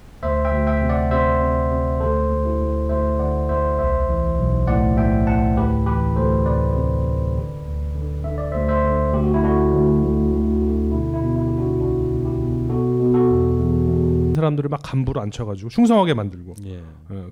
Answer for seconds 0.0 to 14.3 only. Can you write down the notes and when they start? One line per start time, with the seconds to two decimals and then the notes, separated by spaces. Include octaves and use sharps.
0.23 D2 C5 E5
0.45 E5 G5
0.52 D2
0.67 E5 G5
0.81 C3
0.89 D5 F#5
1.11 C3 C5 E5
1.41 C3
1.71 C3
2.00 D2 A4 C5
2.31 D2
2.45 E4 G4
2.60 D2
2.89 D2 C5 E5
3.19 D3 D5 F#5
3.49 D2 C5 E5
3.78 B1 C5 E5
4.09 E3
4.38 B1
4.67 A2 D5 F#5
4.97 A2 E5 G5
5.27 A2 F#5 A5
5.56 D2 G4 B4
5.86 E3 G4 B4
6.16 D2 A4 C5
6.46 C3 B4 D5
6.75 C3
7.05 D2
7.36 D3
7.65 D2
7.95 D3
8.24 D3 E5
8.38 D5
8.52 D2 C5 E5
8.69 C5 E5
8.84 D3
9.13 D2 G4
9.24 F#4
9.34 E4
9.42 D3 D4 F#4
9.73 D2
10.03 D2
10.32 D2
10.62 D3
10.91 B2 E4
11.14 E4
11.21 B2
11.36 E4
11.47 B2 G4
11.58 D4 F#4
11.80 C2 D4 F#4
12.10 B2
12.25 E4 G4
12.40 B2
12.69 B2 F#4 A4
12.99 B2
13.14 F#4 A4
13.29 E2
13.59 E2
13.88 E2